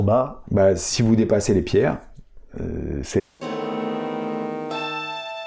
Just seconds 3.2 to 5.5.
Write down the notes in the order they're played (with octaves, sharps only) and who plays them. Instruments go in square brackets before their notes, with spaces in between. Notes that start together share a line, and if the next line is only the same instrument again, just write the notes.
[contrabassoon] E2 [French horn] D#3 [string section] A3 [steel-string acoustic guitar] B3 C4 C#5
[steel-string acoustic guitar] E5 G5 [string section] A5